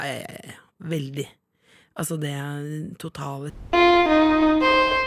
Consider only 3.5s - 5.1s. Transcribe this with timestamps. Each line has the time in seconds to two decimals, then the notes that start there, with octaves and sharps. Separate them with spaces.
3.73 F4
4.09 D#4
4.62 C5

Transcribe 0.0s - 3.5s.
ja, ja, ja. Veldig. Altså, det er totale